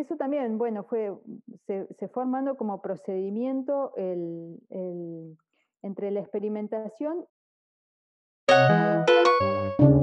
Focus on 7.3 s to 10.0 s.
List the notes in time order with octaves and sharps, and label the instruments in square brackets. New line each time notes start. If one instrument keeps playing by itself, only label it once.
[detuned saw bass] C3 [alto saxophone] C#5 [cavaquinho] D#5 F#5
[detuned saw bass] E3 [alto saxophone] G#3
[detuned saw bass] F4 [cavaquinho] A4 [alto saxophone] B4
[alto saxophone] B4 [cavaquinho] C#6
[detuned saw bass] G2 [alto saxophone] C#5
[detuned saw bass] D#2 [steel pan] C#3 D4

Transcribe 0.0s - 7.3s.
eso también, bueno, fue, se, fue armando como procedimiento entre la experimentación